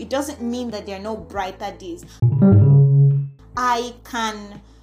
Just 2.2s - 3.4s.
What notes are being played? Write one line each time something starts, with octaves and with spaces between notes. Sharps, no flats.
A#2
C#3
G3
G#2
C#3